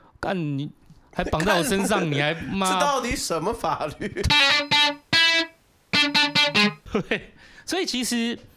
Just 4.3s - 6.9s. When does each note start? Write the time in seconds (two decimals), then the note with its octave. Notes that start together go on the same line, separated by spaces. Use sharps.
4.31 D4
4.40 C#4
4.50 D4
4.72 D4
5.13 E4
5.95 D4
6.15 D4
6.36 D4
6.56 G#3